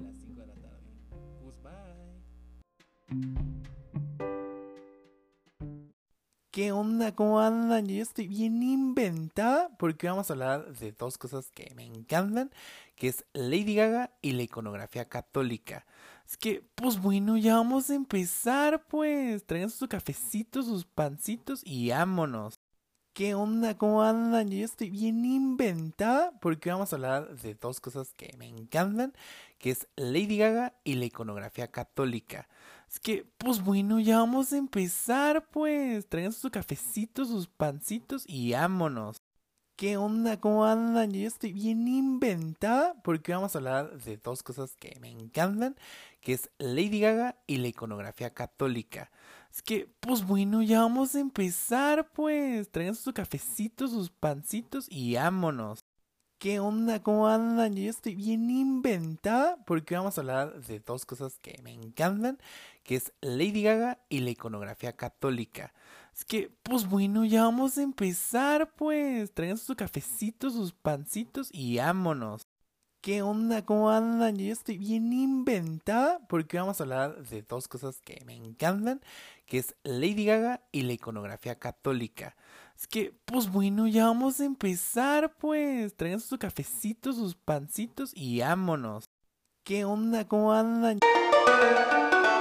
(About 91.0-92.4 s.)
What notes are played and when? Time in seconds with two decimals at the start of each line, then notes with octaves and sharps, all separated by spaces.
91.02 A#4
91.15 F4
91.32 D5
91.47 B3
91.61 A#3
91.76 F#5
91.91 D4
92.12 F#4
92.24 A3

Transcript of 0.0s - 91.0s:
de las 5 de la tarde. Goodbye. ¿Qué onda? ¿Cómo andan? Yo estoy bien inventada porque vamos a hablar de dos cosas que me encantan, que es Lady Gaga y la iconografía católica. Es que, pues bueno, ya vamos a empezar, pues. Traigan sus cafecitos, sus pancitos y vámonos. ¿Qué onda? ¿Cómo andan? Yo estoy bien inventada porque vamos a hablar de dos cosas que me encantan, que es Lady Gaga y la iconografía católica. Es que, pues bueno, ya vamos a empezar, pues. Traigan sus cafecitos, sus pancitos y vámonos. ¿Qué onda? ¿Cómo andan? Yo estoy bien inventada porque vamos a hablar de dos cosas que me encantan, que es Lady Gaga y la iconografía católica. Es que, pues bueno, ya vamos a empezar, pues. Traigan sus cafecitos, sus pancitos y vámonos. ¿Qué onda? ¿Cómo andan? Yo estoy bien inventada porque vamos a hablar de dos cosas que me encantan, que es Lady Gaga y la iconografía católica. Es que, pues bueno, ya vamos a empezar, pues. Traigan sus cafecitos, sus pancitos y vámonos. ¿Qué onda? ¿Cómo andan? Yo estoy bien inventada porque vamos a hablar de dos cosas que me encantan, que es Lady Gaga y la iconografía católica. Es que, pues bueno, ya vamos a empezar, pues. Traigan sus cafecitos, sus pancitos y vámonos. ¿Qué onda? ¿Cómo andan?